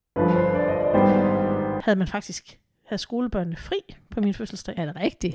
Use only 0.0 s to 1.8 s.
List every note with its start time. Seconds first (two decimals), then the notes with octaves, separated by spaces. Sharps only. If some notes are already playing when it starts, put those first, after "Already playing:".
0.16 G1 G2 F3 B4
0.36 C5
0.55 D5
0.68 D#5
0.81 D5
0.93 G#1 G#2 G3 B3 C5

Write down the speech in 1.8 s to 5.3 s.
havde man faktisk havde skolebørnene fri på min fødselsdag. Er det rigtigt?